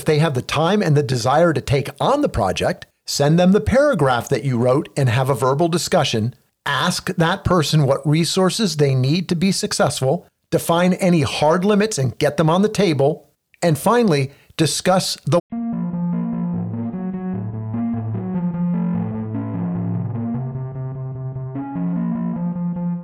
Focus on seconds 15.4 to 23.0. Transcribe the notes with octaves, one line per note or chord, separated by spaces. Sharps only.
A#3
F3
F3
A#3
F3
A2
A#3
F#3
F#3
A2
A2
A#3
A2
F#3
F3
F3
A3
A2
A2
C#4
F3
A2
C3
A#3
C3
C3
C3
C3
C3
C3
C#4
F3
A#3
F3
F3
F3
F3